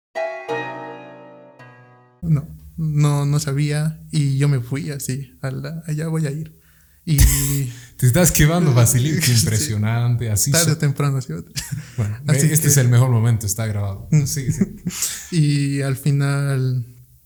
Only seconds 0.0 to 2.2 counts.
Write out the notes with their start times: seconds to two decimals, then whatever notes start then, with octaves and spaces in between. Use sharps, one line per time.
0.15 F#4 E5 F5 G5 G#5
0.48 C3 F#3 D4 D#4 A#4 G#5
1.59 B2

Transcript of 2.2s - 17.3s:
No, no, no sabía y yo me fui así, a la, allá voy a ir. Y Te estás quemando, Basilio. Qué impresionante. Así tarde o temprano, ¿sí? Bueno, Así este que- es el mejor momento, está grabado. Sí, sí. Y al final,